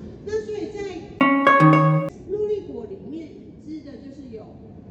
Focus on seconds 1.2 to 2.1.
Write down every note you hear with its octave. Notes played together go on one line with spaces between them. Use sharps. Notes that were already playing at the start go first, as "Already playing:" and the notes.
C#4
C#5
D#3
C#5